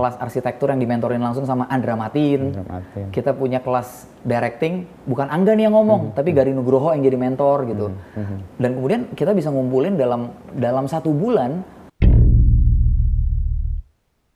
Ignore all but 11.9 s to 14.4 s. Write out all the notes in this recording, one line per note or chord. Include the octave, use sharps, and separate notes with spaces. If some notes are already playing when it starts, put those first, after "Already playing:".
D1 A#1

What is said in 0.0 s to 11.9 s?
kelas arsitektur yang dimentorin langsung sama Andra Matin. Andra Matin. Kita punya kelas directing, bukan Angga nih yang ngomong, tapi Gari Nugroho yang jadi mentor gitu. Dan kemudian kita bisa ngumpulin dalam dalam satu bulan